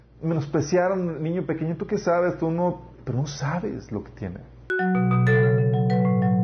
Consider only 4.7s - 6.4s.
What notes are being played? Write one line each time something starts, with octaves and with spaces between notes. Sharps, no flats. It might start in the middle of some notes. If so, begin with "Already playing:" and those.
Already playing: F#4
F#3
B2
B2
C#3 A4
C#3
C#3
F#3
F#3 B4
A2
F#3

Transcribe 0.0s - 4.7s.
menospreciar a un niño pequeño. ¿Tú qué sabes? Tú no, pero no sabes lo que tiene.